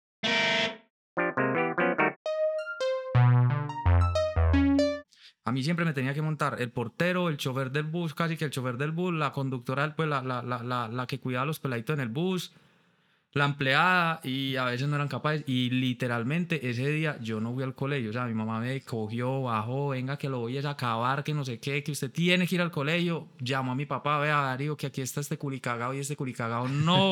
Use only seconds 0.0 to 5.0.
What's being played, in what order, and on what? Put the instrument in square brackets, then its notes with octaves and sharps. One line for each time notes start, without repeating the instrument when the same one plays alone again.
[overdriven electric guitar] A3 A#4
[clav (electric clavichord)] F3 D4 G4
C3 G#3 A#3
E3 B3 G4
F3 F#3 B3 C#4
D#3 G3 A3 F#4 A#4
[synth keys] D#5
F6
C5
B2
D3
A#5
F2
E6
D#5
E2
C#4
D5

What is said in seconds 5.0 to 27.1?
A mí siempre me tenía que montar el portero, el chofer del bus, casi que el chofer del bus, la conductora, pues la, la, la, la, la que cuidaba a los peladitos en el bus, la empleada y a veces no eran capaces. Y literalmente ese día yo no fui al colegio. O sea, mi mamá me cogió, bajó, venga que lo voy a acabar, que no sé qué, que usted tiene que ir al colegio. Llamó a mi papá, vea Darío, que aquí está este culicagado y este culicagado no